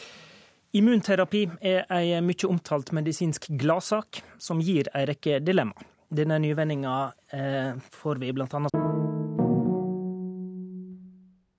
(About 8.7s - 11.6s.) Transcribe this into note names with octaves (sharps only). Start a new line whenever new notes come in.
D#3 A3 E4 A4
B2 D#3 F#3 A#3
F#3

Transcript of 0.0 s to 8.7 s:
Immunterapi er ei mye omtalt medisinsk gladsak, som gir ei rekke dilemma. Denne nyvinninga eh, får vi bl.a.